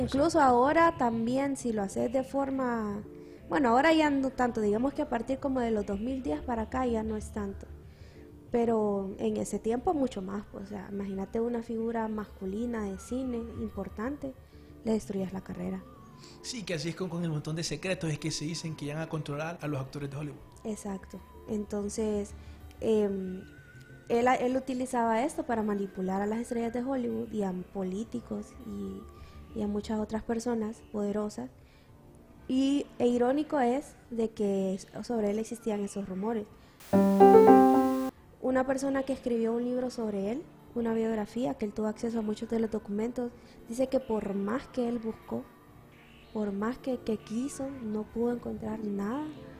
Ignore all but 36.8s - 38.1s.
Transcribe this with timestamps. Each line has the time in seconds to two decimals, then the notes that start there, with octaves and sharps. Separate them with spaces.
36.93 G3
37.20 C4 G4
37.33 A4
37.47 C4 G4
37.74 C4